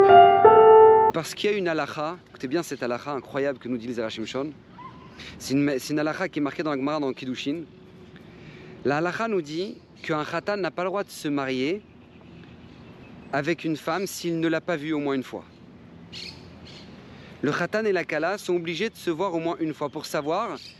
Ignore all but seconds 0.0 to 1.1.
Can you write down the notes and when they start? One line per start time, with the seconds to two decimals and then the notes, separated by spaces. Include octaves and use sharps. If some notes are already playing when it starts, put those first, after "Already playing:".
Already playing: G4
0.09 F5
0.44 A4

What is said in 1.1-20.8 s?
parce qu'il y a une halakha, écoutez bien cette halakha incroyable que nous dit Zerachim Shon. C'est une, une qui est marquée dans la Gemara dans le Kiddushin. La halakha nous dit qu'un khatan n'a pas le droit de se marier avec une femme s'il ne l'a pas vue au moins une fois le khatan et la kala sont obligés de se voir au moins une fois pour savoir